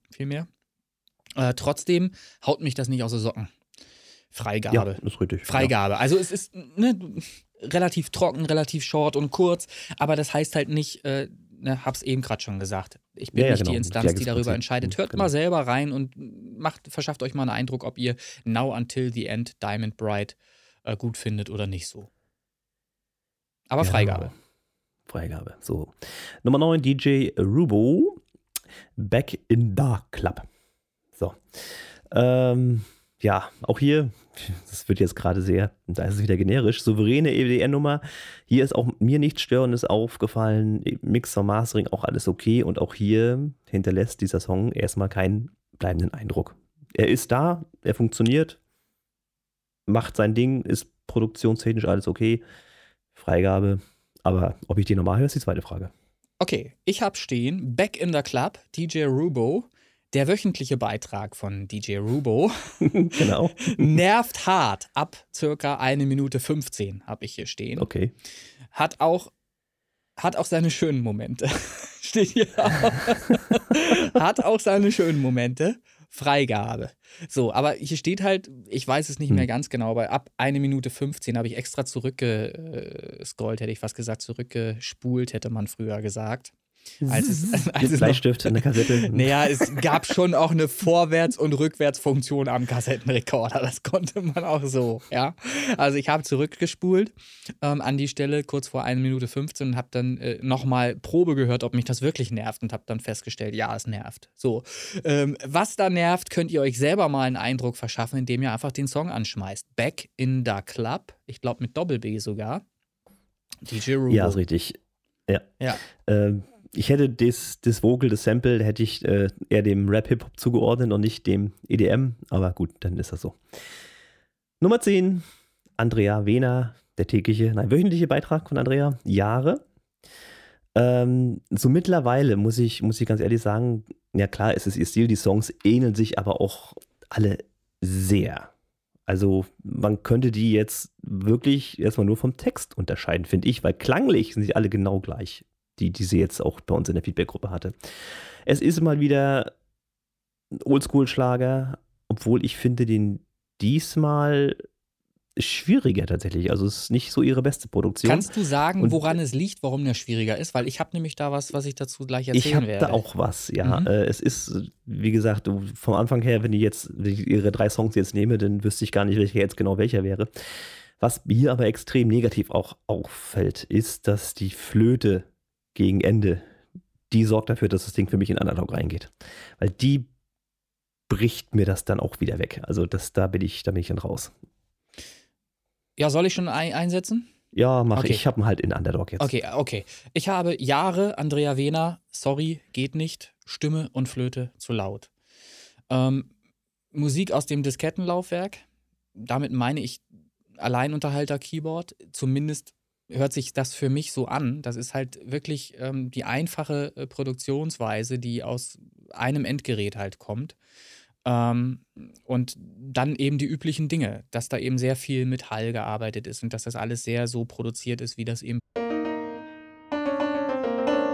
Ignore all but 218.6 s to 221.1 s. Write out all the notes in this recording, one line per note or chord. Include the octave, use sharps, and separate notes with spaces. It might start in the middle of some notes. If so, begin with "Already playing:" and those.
A#3
D#4
D#4
D4
C#4
D4
C#4
C4
A#3
C4
D4
C#4